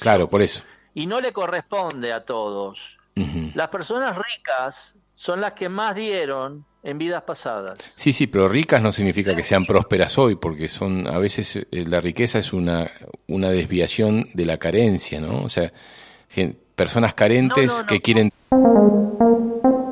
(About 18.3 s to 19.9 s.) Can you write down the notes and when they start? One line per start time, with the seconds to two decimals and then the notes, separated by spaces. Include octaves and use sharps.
18.52 C4
18.65 A#3
18.76 G#3
19.20 A#3
19.64 C4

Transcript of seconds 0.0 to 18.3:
Claro, por eso. Y no le corresponde a todos. Las personas ricas son las que más dieron en vidas pasadas. Sí, sí, pero ricas no significa que sean prósperas hoy, porque son a veces eh, la riqueza es una, una desviación de la carencia, ¿no? O sea, personas carentes que quieren